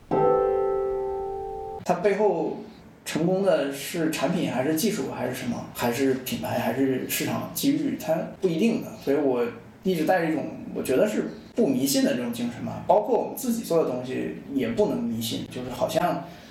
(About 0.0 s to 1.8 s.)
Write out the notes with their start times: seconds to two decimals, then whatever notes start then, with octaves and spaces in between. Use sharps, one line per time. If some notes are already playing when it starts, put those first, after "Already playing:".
0.11 G4 A4 C5